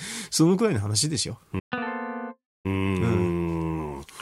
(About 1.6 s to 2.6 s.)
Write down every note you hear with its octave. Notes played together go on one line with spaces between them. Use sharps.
A#3 B3 A4 C5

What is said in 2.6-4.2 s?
うん。